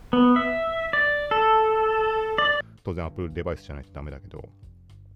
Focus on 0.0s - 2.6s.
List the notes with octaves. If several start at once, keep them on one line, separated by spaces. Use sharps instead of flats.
B3
E5
D5
A4
D5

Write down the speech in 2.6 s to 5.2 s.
当然 Apple デバイスじゃないとダメだけど、